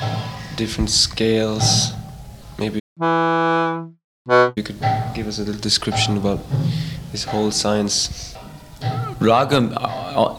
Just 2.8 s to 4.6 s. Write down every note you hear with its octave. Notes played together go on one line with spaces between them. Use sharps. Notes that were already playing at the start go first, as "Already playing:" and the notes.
E3
B2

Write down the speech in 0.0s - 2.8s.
different scales. Maybe